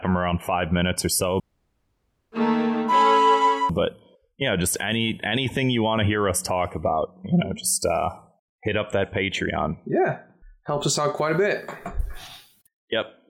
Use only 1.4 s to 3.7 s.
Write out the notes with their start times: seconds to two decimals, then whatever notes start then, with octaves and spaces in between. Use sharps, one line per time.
2.34 D#3 A3 A#3
2.88 C#4 A4 B5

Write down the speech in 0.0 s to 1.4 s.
them around five minutes or so.